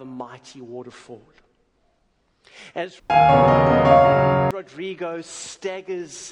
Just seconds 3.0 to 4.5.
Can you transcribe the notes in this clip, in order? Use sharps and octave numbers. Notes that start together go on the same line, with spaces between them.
D#2 F5 G#5
C#3 F#3 B3 C#5
D#2 D#5
C#3 F#3 B3 D#5
F#2 C#5 F5
C#3 F#3
F#2